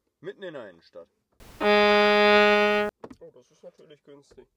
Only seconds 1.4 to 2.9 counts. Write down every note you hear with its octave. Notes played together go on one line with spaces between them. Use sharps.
G#3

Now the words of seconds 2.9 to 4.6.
Oh, das ist natürlich günstig.